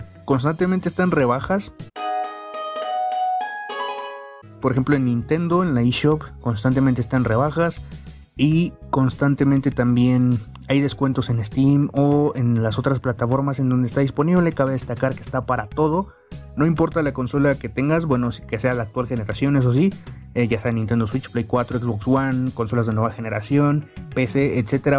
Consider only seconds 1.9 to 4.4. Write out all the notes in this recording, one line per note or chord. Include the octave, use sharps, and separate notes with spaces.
D#4 G#4 D#5 F#5
D#5
D#5
D#5
F#5
F#5
G#5
G#4 C#5 C#6
B5
G#5
B5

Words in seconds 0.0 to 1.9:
constantemente están rebajas,